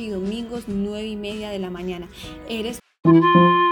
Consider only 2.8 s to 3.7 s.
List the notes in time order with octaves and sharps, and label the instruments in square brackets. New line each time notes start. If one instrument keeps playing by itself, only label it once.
[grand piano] E3 [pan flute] F4
[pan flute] E4
F4
[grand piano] F3